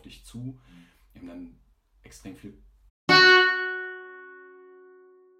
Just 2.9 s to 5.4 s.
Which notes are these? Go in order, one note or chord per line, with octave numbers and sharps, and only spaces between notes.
F#4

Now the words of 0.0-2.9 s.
dich zu. Mhm. Wir haben dann extrem viel